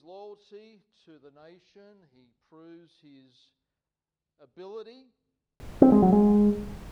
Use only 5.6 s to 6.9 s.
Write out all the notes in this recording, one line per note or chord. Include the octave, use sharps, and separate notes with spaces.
C4
G#3
F#3
G#3